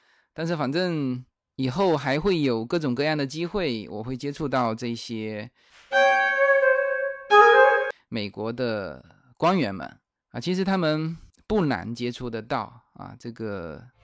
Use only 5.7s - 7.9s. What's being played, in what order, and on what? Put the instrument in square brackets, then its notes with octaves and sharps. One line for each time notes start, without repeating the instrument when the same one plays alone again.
[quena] C#5 [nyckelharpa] G5
[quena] C5
C#5
[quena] G#4 [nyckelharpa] G#5
[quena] A#4
C5
C#5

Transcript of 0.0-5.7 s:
但是反正。以后还会有各种各样的机会，我会接触到这些